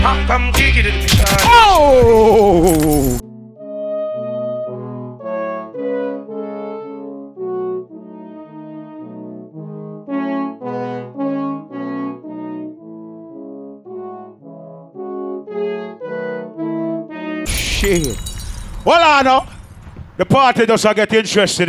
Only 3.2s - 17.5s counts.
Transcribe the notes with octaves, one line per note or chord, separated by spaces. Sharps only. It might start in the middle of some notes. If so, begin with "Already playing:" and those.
Already playing: B2 A3
C#3 G#3 D#5
B2 A3
B2 G#3
A2 F#3 A3 C#5
C#3 G#3 B4
C#3 G#3 A4
C#3 G#3
B2 F#3 A3 F#4
A2 F#3 A3 D#4
D#3 A3
B2 F#3 A3
D#3 G#3
A2 F#3 A3 C#4
B2 G#3 B3
D#3 G#3 C#4
B2 F#3 A3 C#4
B2 F#3 A3 D#4
A2 E3 A3 E4
C#3 G#3
A2 G#3 F#4
C#3 E3 G#3
C#3 G#3 F#4
A2 F#3 A3 G#4
D#3 F#3 A3 B4
D#3 A3 E4
A2 F#3 A3 D#4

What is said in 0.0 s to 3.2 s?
Oh,